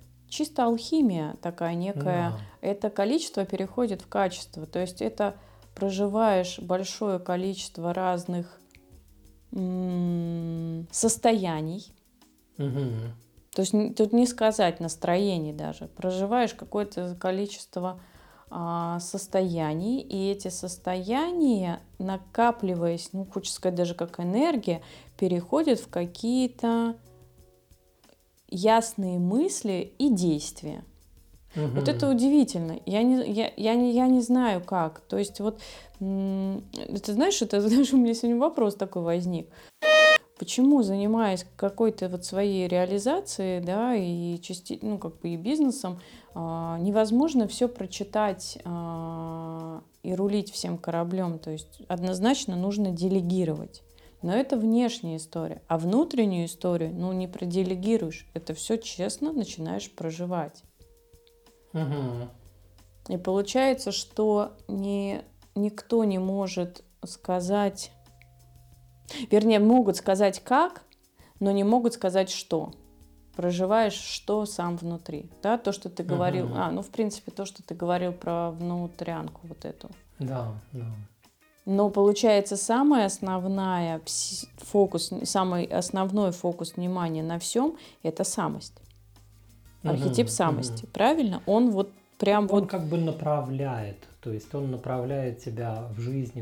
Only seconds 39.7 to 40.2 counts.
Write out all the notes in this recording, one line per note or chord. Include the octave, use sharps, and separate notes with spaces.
D#5